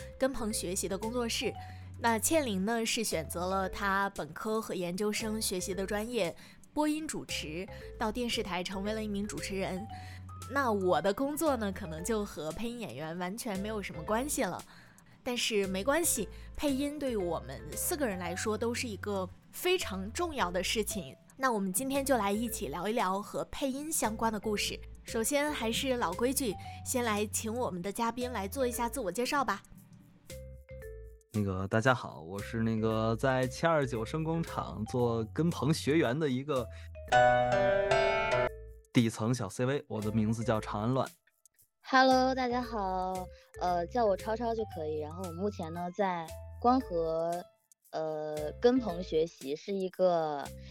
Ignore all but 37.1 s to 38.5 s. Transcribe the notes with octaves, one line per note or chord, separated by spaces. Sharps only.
B2 F#5
G3
A3 F5
B2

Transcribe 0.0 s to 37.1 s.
跟朋学习的工作室，那倩玲呢是选择了她本科和研究生学习的专业播音主持，到电视台成为了一名主持人。那我的工作呢，可能就和配音演员完全没有什么关系了。但是没关系，配音对于我们四个人来说都是一个非常重要的事情。那我们今天就来一起聊一聊和配音相关的故事。首先还是老规矩，先来请我们的嘉宾来做一下自我介绍吧。那个大家好，我是那个在七二九声工厂做跟棚学员的一个